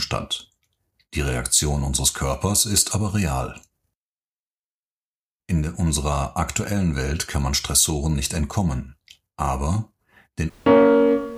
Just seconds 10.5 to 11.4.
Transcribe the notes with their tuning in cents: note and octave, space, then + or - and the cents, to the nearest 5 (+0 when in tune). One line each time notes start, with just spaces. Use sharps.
A#3 +0 C#4 +20